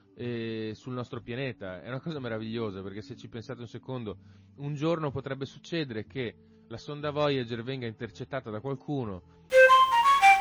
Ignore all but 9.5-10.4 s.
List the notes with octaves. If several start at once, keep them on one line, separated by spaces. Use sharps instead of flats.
C5
C6
A#5
C#6
G5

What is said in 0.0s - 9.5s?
eh, sul nostro pianeta. È una cosa meravigliosa perché se ci pensate un secondo, un giorno potrebbe succedere che la sonda Voyager venga intercettata da qualcuno